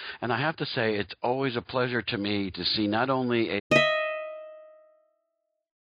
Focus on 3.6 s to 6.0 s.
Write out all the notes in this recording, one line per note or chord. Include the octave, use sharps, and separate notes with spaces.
D#5 E5